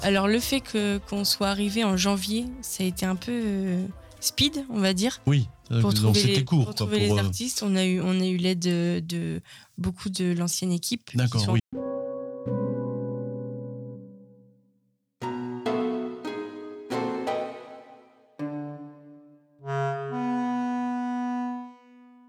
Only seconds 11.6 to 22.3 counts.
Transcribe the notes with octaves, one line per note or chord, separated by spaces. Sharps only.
C4 B4 C#5
B2 G3 G#3 C#4 B4 C5
B2 A#5
B3 F#4 A4 E5 F5
D#4 G#4
A#3 C4 F#4 G#4 A4 C5
A4 B4 D#5 G5 G#5
D3
C#3
B3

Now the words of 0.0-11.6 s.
Alors le fait que qu'on soit arrivé en janvier, ça a été un peu euh, speed, on va dire. Oui, Pour donc trouver, c'était les, court. pour quoi, trouver les pour, euh, artistes, on a eu, on a eu l'aide de, de beaucoup de l'ancienne équipe qui sont oui.